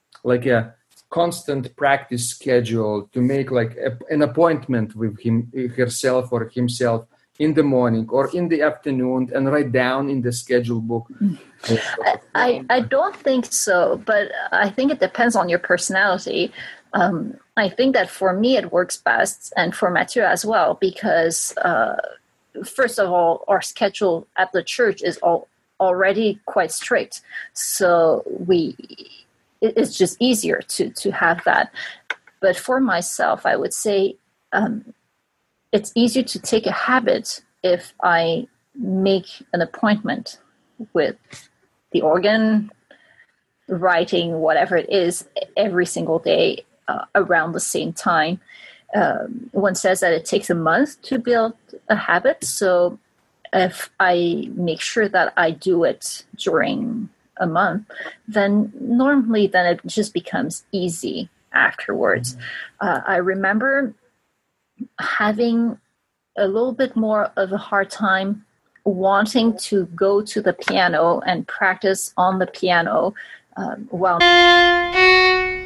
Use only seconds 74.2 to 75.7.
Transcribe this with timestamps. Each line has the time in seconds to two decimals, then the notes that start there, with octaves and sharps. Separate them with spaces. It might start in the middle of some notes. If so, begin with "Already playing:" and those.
Already playing: F4
74.94 F#4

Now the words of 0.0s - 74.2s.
like a constant practice schedule to make like a, an appointment with him herself or himself in the morning or in the afternoon and write down in the schedule book. I, I don't think so but i think it depends on your personality. Um, I think that for me it works best, and for Mathieu as well, because uh, first of all, our schedule at the church is all, already quite strict, so we it's just easier to to have that. But for myself, I would say um, it's easier to take a habit if I make an appointment with the organ, writing, whatever it is, every single day uh, around the same time. Um, one says that it takes a month to build a habit. So if I make sure that I do it during a month, then normally then it just becomes easy afterwards. Uh, I remember having a little bit more of a hard time wanting to go to the piano and practice on the piano um, while